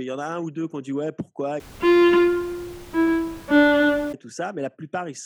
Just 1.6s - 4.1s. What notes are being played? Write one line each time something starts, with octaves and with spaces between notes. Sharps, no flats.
F4
E4
D4